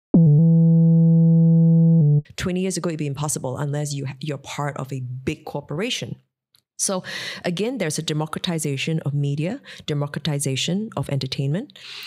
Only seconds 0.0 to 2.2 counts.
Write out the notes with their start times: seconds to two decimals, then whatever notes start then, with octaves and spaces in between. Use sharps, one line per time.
0.14 E3
0.26 D3
0.39 E3
2.01 D3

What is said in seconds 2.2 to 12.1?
20 years ago, it'd be impossible unless you, you're part of a big corporation. So again, there's a democratization of media, democratization of entertainment,